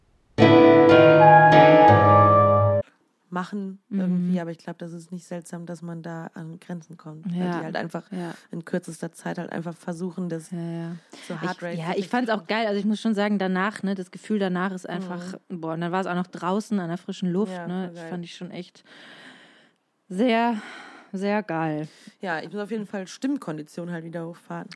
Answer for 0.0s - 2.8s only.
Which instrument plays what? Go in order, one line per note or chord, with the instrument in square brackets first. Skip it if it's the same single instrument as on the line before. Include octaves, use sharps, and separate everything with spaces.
[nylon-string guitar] D3 B3 E4
D#3 F4
[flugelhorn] G#5
[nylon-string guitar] D3 E3 D#4
[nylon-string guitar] G#2 [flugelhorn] D5